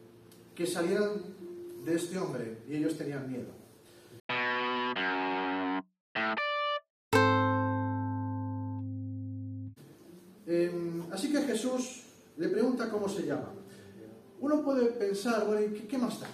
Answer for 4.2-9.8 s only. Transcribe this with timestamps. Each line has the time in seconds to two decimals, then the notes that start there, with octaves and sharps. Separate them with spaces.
4.30 B2
4.96 F#2
6.16 A2
6.38 D5
7.13 G#2 C4 A4 C5